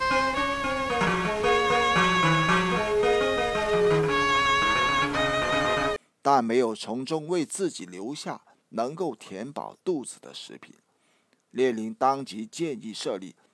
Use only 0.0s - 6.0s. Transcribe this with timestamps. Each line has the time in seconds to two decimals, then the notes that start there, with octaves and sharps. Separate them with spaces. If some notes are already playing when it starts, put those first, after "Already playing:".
Already playing: C5
0.11 C4
0.36 C#4 C#5
0.64 C4
0.90 A#3
1.01 F#3
1.07 F3
1.25 G#3
1.43 A#3 C#5
1.70 A#3
1.96 F3
2.23 D#3
2.48 F3
2.71 A#3
2.76 G#3
3.02 A#3 D#5
3.20 C4
3.38 A#3
3.55 G#3
3.73 F3
3.90 D#3
4.03 D#3
4.08 C#3 C#5
4.35 C3
4.62 G#2
4.75 A#2
4.88 C3
5.02 C#3
5.14 C3 D#5
5.42 A#2
5.52 C3
5.64 A#2
5.77 C3